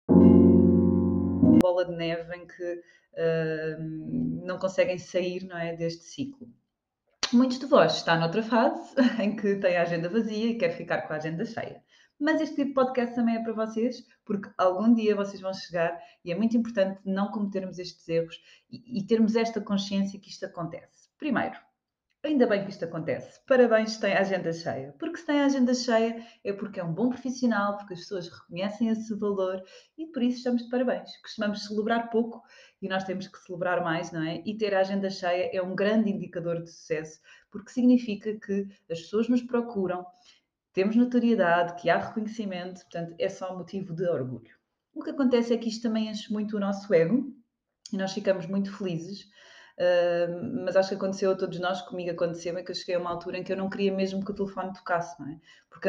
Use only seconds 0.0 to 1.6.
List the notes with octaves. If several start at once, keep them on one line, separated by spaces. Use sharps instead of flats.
F#2 F3 A#3
A#2 F3 B3 D#4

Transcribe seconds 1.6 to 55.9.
bola de neve em que uh, não conseguem sair não é, deste ciclo. Muitos de vós estão noutra fase em que têm a agenda vazia e quer ficar com a agenda cheia. Mas este tipo de podcast também é para vocês, porque algum dia vocês vão chegar e é muito importante não cometermos estes erros e, e termos esta consciência que isto acontece. Primeiro, ainda bem que isto acontece. Parabéns se tem a agenda cheia. Porque se tem a agenda cheia é porque é um bom profissional, porque as pessoas reconhecem esse valor e por isso estamos de parabéns. Costumamos celebrar pouco e nós temos que celebrar mais, não é? E ter a agenda cheia é um grande indicador de sucesso, porque significa que as pessoas nos procuram temos notoriedade, que há reconhecimento, portanto, é só motivo de orgulho. O que acontece é que isto também enche muito o nosso ego e nós ficamos muito felizes, uh, mas acho que aconteceu a todos nós, comigo aconteceu, é que eu cheguei a uma altura em que eu não queria mesmo que o telefone tocasse, não é? Porque